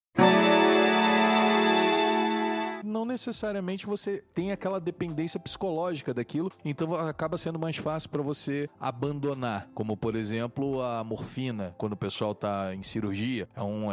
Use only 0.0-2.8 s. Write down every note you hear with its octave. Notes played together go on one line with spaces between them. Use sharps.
F#3 A3 E4 F#4 G#4 D5 A5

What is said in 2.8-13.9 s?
não necessariamente você tem aquela dependência psicológica daquilo, então acaba sendo mais fácil para você abandonar, como por exemplo a morfina, quando o pessoal tá em cirurgia, é, um,